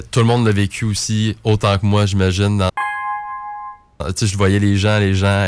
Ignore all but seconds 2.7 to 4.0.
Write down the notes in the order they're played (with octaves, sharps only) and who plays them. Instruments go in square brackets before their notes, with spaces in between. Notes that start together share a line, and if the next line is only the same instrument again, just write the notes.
[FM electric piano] G#5 C6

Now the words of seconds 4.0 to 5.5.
Tu sais, je voyais les gens, les gens